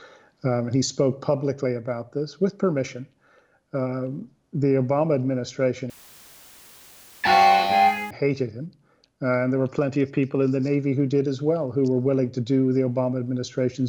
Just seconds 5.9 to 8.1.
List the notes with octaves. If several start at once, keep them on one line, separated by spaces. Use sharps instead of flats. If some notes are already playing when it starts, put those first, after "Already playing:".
F#4 C5 G5 A5
G#2 G#4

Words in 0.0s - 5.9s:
Um, and he spoke publicly about this with permission. Um, the Obama administration